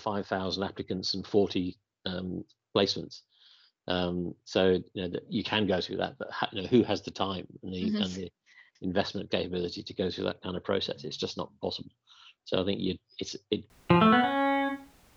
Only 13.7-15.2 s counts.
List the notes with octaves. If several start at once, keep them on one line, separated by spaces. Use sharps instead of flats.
F3
A3
B3
C#4